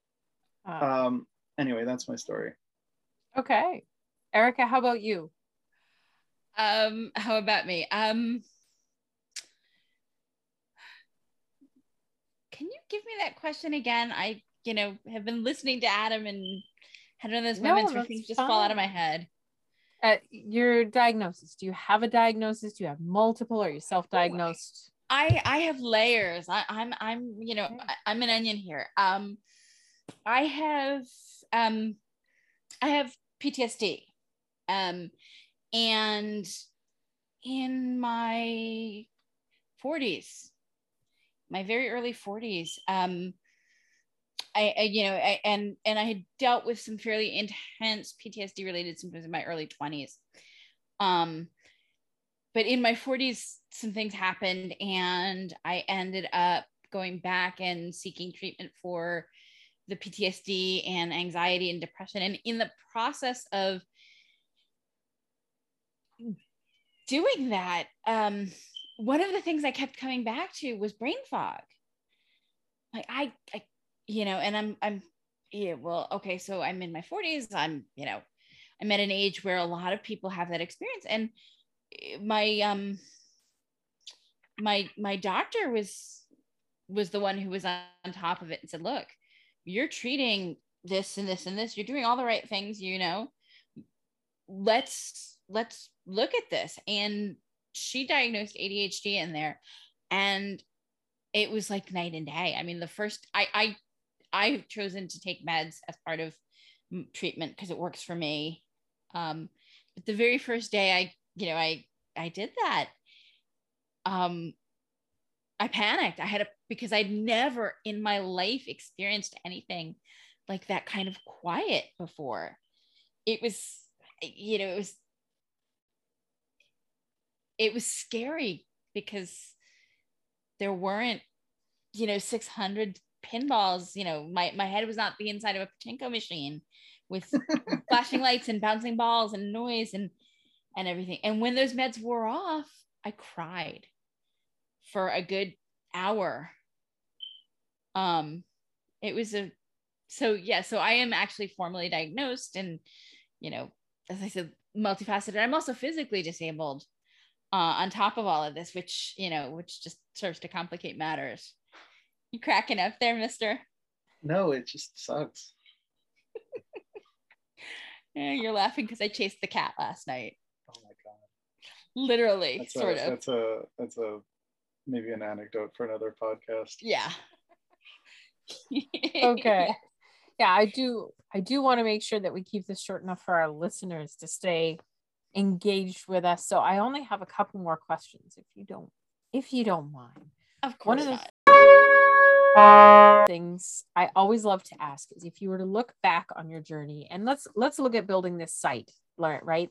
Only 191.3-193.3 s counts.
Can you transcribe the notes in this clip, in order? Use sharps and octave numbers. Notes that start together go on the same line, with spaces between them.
C#5
G#3